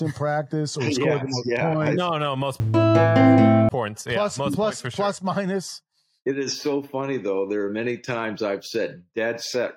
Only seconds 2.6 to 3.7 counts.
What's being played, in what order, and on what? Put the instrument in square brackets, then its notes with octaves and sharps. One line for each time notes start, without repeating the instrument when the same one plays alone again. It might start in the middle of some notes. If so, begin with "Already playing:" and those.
Already playing: [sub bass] A2
[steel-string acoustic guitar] E4
E3
C4
A3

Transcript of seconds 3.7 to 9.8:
points. Yeah, plus, most plus, points plus minus. It is so funny though. There are many times I've said dead set